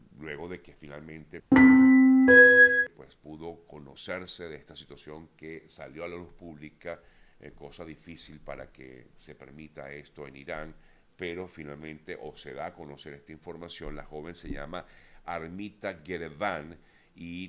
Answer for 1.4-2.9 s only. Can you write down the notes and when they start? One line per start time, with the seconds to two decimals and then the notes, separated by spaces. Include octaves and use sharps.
1.52 C4 B6
2.28 B4 G#6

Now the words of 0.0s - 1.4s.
luego de que finalmente